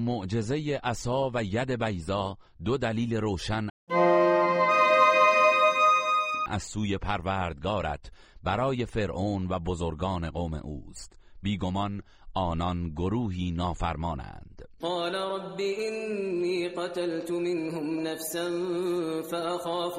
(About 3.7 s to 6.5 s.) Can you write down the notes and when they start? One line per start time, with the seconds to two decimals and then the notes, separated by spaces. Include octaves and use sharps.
3.90 F3 C5 D#5
4.69 D#6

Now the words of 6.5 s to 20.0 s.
از سوی پروردگارت برای فرعون و بزرگان قوم اوست. بیگمان آنان گروهی نافرمانند. قال رب اینی قتلت منهم نفسا فاخاف